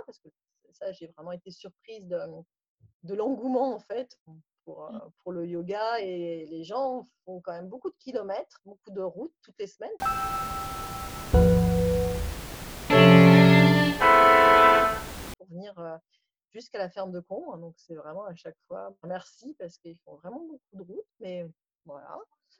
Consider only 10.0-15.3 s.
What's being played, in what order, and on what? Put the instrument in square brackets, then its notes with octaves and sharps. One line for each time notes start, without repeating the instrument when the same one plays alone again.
[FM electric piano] G5 E6
G#1 D#2 F3 B4 F#5
[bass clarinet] C3 [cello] F3 C#4 [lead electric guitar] D4 [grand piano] A4 C#5
[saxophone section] A3 B3 C4 E4 G#4 A4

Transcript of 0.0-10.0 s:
parce que ça, j'ai vraiment été surprise de, de l'engouement, en fait, pour, euh, mmh. pour, le yoga. Et les gens font quand même beaucoup de kilomètres, beaucoup de routes toutes les semaines